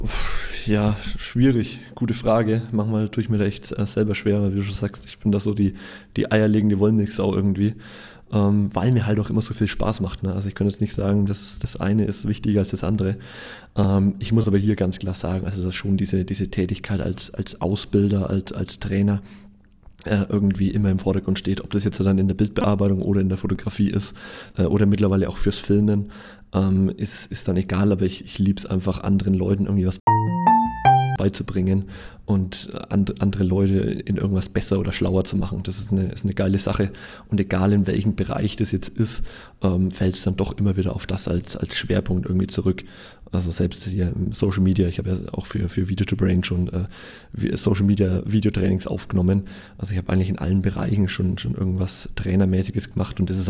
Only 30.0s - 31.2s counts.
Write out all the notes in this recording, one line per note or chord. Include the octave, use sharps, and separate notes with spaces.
A2 A#5
F3
A#3 A5
A#1
C3 G5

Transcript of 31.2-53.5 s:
beizubringen und and, andere Leute in irgendwas besser oder schlauer zu machen. Das ist eine, ist eine geile Sache und egal in welchem Bereich das jetzt ist, ähm, fällt es dann doch immer wieder auf das als, als Schwerpunkt irgendwie zurück. Also selbst hier im Social Media, ich habe ja auch für, für Video to Brain schon äh, Social Media Videotrainings aufgenommen. Also ich habe eigentlich in allen Bereichen schon, schon irgendwas Trainermäßiges gemacht und das ist